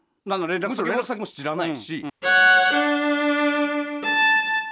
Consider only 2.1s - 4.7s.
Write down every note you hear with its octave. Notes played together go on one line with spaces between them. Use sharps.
C#5 F#5
D4
A5